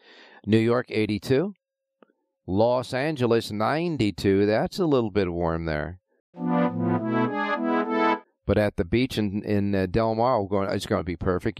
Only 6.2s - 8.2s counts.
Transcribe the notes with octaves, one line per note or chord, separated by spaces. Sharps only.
F3 B3 D4
A2 F3 B3
B2 A3 E4
G#3 D4 G#4
G#3 B3 E4
G#3 B3 E4 A4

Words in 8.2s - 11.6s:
But at the beach in, in uh, Del Mar, going, it's going to be perfect.